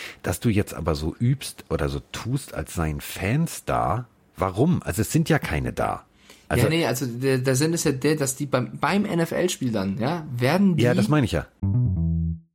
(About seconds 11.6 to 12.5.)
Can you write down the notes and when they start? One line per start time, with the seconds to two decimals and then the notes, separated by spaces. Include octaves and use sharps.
11.63 G2
11.74 B2
11.85 F#2
11.96 E2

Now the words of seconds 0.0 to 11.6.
Dass du jetzt aber so übst oder so tust, als seien Fans da. Warum? Also es sind ja keine da. Also, ja, nee, also der, der Sinn ist ja der, dass die beim, beim NFL-Spiel dann, ja, werden die ja, das meine ich ja.